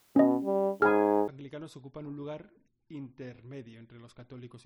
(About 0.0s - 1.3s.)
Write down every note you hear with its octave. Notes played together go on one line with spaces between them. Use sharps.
B2 C#4 D#5
G3
G#2 G#4 G#5 B5 F6